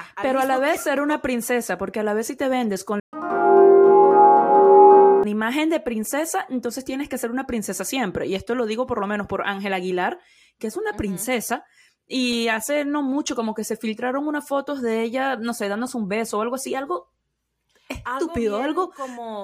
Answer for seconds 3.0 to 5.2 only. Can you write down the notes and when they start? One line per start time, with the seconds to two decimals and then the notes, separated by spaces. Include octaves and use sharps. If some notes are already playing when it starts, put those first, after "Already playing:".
3.13 D#4
3.22 F4
3.30 C#3 F3 A#3 G4
3.57 F4
3.83 C#3 F3 A#3 F4
4.03 C#4
4.11 D#4
4.37 C3 G3 C4 C#4
4.55 D#4
4.64 C#4
4.73 D#4
4.90 C3 G3 C4 D#4